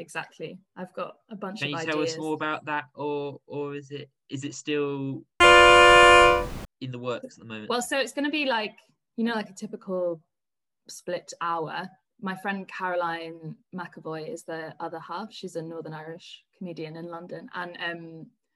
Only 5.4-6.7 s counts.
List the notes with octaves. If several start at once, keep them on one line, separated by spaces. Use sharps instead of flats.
F4 B4 D5